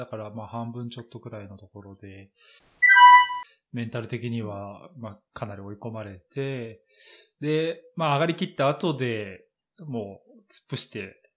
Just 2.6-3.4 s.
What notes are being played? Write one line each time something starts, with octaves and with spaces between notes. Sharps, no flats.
B6
G6
B5